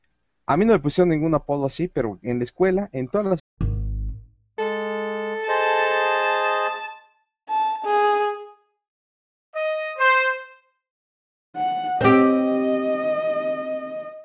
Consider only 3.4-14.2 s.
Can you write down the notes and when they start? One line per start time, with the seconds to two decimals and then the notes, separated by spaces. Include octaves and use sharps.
3.61 G#1
4.59 G#3 A4
5.48 G#4 C5 D#5 A5
7.49 A5
7.84 G#4
9.55 D#5
9.98 C5
11.56 F#5
12.01 C4 G4 D#5